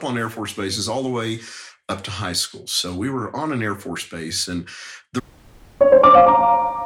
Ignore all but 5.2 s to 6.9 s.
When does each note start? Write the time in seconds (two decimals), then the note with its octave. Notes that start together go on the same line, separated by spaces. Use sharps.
5.81 C#5
5.92 C5
6.03 D6
6.15 F5
6.26 A#5